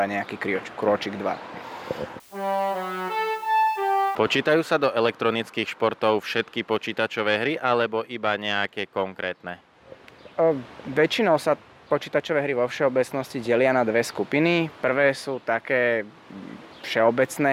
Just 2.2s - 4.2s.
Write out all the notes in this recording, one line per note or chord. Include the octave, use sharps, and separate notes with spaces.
G3
F#3
A4
A5
G4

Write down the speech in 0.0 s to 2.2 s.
nejaký krôčik 2.